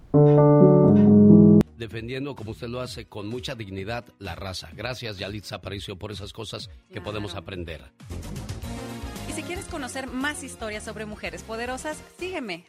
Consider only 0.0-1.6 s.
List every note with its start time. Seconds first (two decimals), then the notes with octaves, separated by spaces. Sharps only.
0.14 D3
0.37 D4
0.60 F#3
0.84 G#2
1.07 G#2
1.30 E3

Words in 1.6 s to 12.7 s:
defendiendo, como usted lo hace, con mucha dignidad la raza. Gracias, Yalitza Aparicio, por esas cosas que podemos aprender. Y si quieres conocer más historias sobre mujeres poderosas, sígueme.